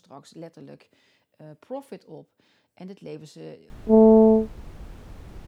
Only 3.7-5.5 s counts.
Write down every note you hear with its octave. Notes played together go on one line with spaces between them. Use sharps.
A3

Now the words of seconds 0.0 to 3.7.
straks letterlijk uh, profit op. En het levert ze